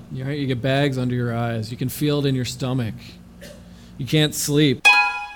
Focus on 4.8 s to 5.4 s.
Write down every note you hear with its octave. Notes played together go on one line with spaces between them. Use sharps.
G#5 B5 F6